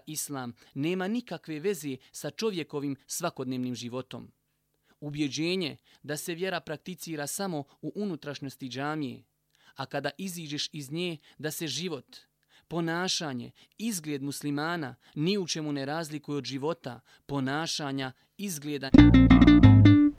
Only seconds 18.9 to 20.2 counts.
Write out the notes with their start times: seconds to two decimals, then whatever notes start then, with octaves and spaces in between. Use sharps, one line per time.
18.94 C4
18.98 A#1 D4
19.14 C4
19.30 A#1 C4
19.41 C4
19.47 D4
19.63 G#2 C4
19.85 D4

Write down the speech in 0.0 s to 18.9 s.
islam nema nikakve veze sa čovjekovim svakodnevnim životom. Ubjeđenje da se vjera prakticira samo u unutrašnjosti džamije, a kada iziđeš iz nje da se život, ponašanje, izgled muslimana ni u čemu ne razlikuje od života, ponašanja, izgleda